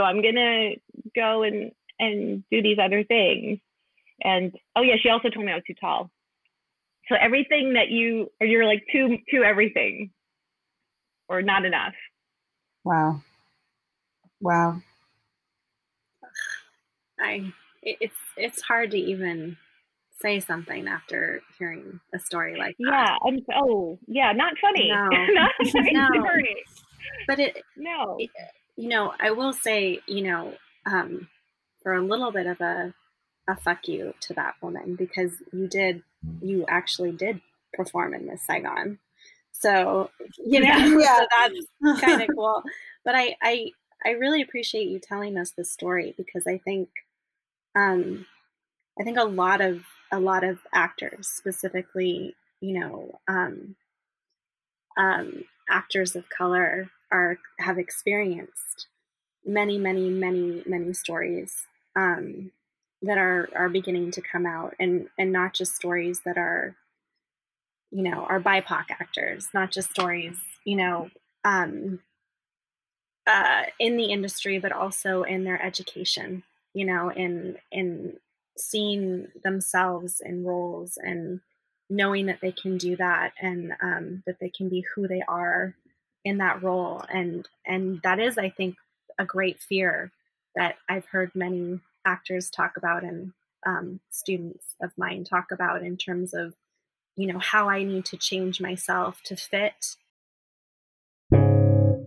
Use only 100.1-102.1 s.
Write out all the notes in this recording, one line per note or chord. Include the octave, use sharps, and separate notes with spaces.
G#2 C#3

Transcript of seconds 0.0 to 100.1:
I'm gonna go and and do these other things. And oh yeah, she also told me I was too tall. So everything that you or you're like too too everything or not enough. Wow. Wow. I it's it's hard to even say something after hearing a story like that. Yeah, I'm oh yeah, not funny. No, not funny no. story. But it no. It, you know, I will say, you know, um, for a little bit of a a fuck you to that woman because you did you actually did perform in Miss Saigon. So, you know, yeah. so that's kind of cool. But I I I really appreciate you telling us this story because I think um, I think a lot of a lot of actors, specifically, you know, um, um, actors of color, are have experienced many, many, many, many stories um, that are are beginning to come out, and and not just stories that are, you know, are BIPOC actors, not just stories, you know, um, uh, in the industry, but also in their education, you know, in in seeing themselves in roles and knowing that they can do that and um, that they can be who they are in that role. And and that is i think a great fear that i've heard many actors talk about and um, students of mine talk about in terms of you know how i need to change myself to fit